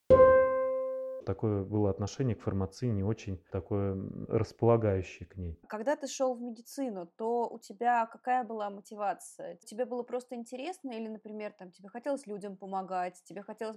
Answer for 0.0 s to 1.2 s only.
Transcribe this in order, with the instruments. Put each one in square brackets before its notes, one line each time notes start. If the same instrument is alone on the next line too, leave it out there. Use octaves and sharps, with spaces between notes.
[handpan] C5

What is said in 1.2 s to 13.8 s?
такое было отношение к фармации не очень такое располагающее к ней. Когда ты шел в медицину, то у тебя какая была мотивация? Тебе было просто интересно или например, там, тебе хотелось людям помогать, тебе хотелось